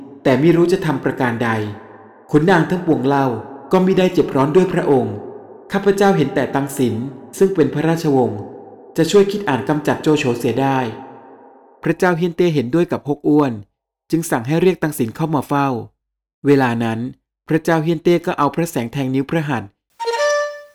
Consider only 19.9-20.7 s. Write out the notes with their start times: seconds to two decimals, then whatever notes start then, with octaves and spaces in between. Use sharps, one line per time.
20.00 A#5
20.06 A#4
20.12 A#5
20.18 D5